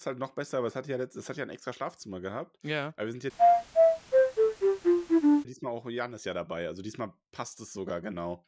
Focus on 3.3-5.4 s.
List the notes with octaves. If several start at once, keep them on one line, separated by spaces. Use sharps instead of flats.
F5
E5
C5
A4
G4
F4
E4
D4